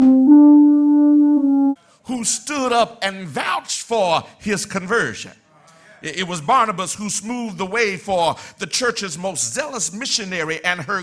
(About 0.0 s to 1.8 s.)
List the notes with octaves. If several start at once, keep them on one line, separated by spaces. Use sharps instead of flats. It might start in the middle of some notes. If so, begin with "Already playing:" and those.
Already playing: C4
D4
C#4